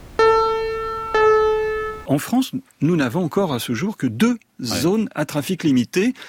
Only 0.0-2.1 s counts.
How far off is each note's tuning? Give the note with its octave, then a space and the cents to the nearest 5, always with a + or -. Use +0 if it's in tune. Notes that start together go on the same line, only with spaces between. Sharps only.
A4 +20
A4 -30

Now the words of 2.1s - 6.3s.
En France, nous n'avons encore à ce jour que deux zones à trafic limité.